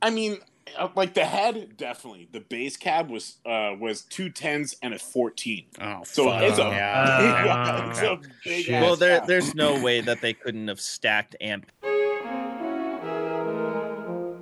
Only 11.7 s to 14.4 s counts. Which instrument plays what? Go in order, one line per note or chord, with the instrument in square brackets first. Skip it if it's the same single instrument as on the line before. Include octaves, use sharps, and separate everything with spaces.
[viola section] G#4 [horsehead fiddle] C#5
[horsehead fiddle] A#3 C4
[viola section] C#4 [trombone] E4 [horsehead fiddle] F#4
[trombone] E3 [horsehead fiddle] G#4 E5 [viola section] A#4
[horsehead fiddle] G#3 A3
[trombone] F3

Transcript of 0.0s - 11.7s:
I mean, like the head, definitely. The bass cab was uh was two tens and a fourteen. Oh, So fuck. it's a yeah. yeah, it's a big Well, there, there's no way that they couldn't have stacked amp